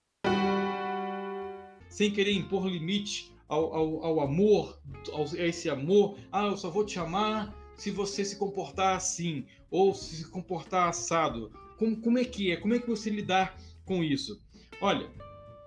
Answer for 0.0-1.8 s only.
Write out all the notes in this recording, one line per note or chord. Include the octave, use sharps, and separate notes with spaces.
G3 F#4